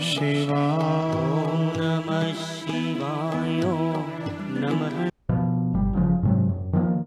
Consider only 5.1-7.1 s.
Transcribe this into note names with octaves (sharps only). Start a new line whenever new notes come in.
B2 F3
G1 G3
F#1 C#3 F3
G#2 C3 F#3
F#2
D#3 F3 G#3 A#3